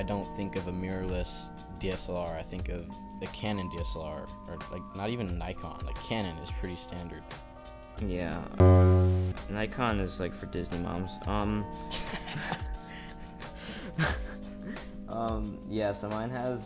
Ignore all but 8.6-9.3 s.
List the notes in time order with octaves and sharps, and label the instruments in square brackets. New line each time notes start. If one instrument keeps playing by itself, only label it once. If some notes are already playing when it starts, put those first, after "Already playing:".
Already playing: [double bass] F#2